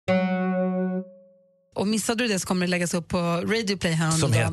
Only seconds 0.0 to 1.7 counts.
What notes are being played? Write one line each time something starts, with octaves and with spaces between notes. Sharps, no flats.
F#3